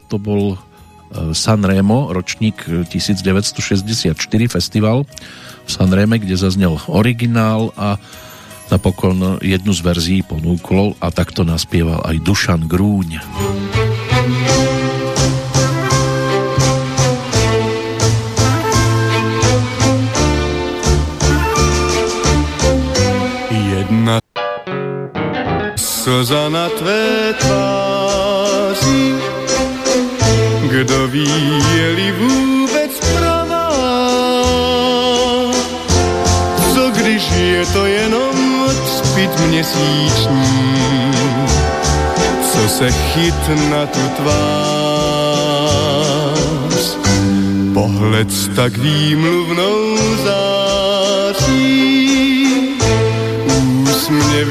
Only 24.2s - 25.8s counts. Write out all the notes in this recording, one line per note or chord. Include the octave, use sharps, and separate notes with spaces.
B4 D5 F5 G#5
C#3 F#3
F#2 A2 D3 D#3
B3 C4 D4
A1 F2 C#3 E3 G4
G#3 G#5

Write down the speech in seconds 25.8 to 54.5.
slza na tvé tváři, kdo ví, je-li vůbec pravá. Co když je to jenom třpit měsíční, co se chyt na tu tvář. Pohled tak výmluvnou září, úsměv